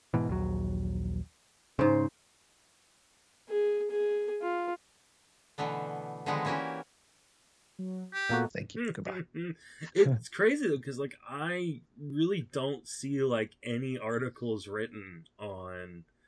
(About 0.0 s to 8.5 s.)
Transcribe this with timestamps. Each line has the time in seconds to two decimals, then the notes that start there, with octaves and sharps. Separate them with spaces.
0.14 G#2 B2 E3
0.29 A#1 D#2 F#3
1.79 G#2 C#3 C5
3.49 G#4
3.91 G#4
4.42 F4
5.58 B2 D3 E3 A3 B3
6.26 D3 D#3 F3 G#3 B3 D#4
6.45 E3 A#3 C#4 E4 F#4 G4
7.79 F#3
8.14 G4 G5
8.29 A#2 A#3 B3 F#4 A4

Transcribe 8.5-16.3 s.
Thank you. Goodbye. It's crazy though because like i really don't see like any articles written on